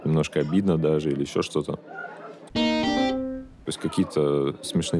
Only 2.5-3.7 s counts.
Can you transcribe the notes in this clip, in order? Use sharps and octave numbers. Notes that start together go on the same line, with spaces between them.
A#3 D#4
D4 G4
C4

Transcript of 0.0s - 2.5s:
немножко обидно даже или еще что-то. То